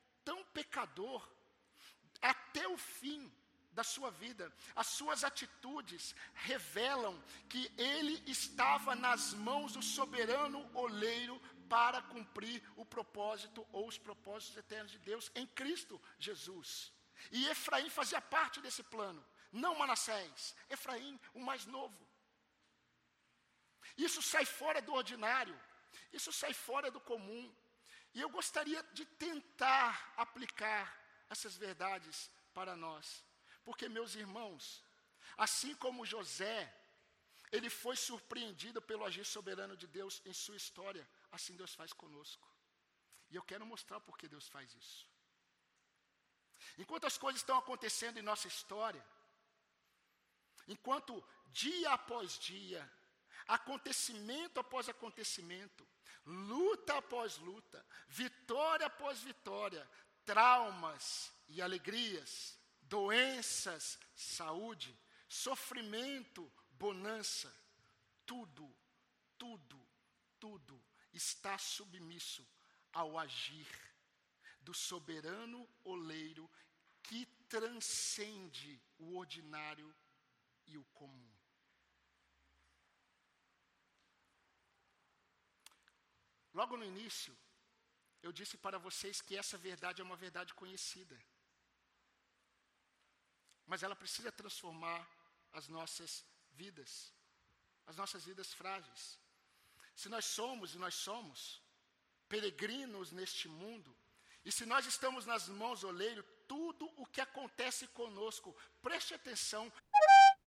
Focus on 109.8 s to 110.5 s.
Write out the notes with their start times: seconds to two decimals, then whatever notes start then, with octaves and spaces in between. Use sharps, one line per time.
109.94 G#5
110.00 D#5
110.07 G5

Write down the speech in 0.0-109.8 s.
tão pecador, até o fim da sua vida, as suas atitudes revelam que ele estava nas mãos do soberano oleiro para cumprir o propósito ou os propósitos eternos de Deus em Cristo Jesus. E Efraim fazia parte desse plano, não Manassés, Efraim, o mais novo. Isso sai fora do ordinário, isso sai fora do comum. E eu gostaria de tentar aplicar essas verdades para nós, porque, meus irmãos, assim como José, ele foi surpreendido pelo agir soberano de Deus em sua história, assim Deus faz conosco. E eu quero mostrar por que Deus faz isso. Enquanto as coisas estão acontecendo em nossa história, enquanto dia após dia, acontecimento após acontecimento, luta após luta, vitória após vitória, traumas e alegrias, doenças, saúde, sofrimento, bonança, tudo, tudo, tudo está submisso ao agir do soberano oleiro que transcende o ordinário e o comum. Logo no início, eu disse para vocês que essa verdade é uma verdade conhecida. Mas ela precisa transformar as nossas vidas, as nossas vidas frágeis. Se nós somos, e nós somos, peregrinos neste mundo, e se nós estamos nas mãos do oleiro, tudo o que acontece conosco, preste atenção,